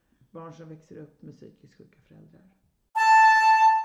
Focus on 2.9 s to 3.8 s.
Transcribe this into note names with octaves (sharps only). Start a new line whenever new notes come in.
A5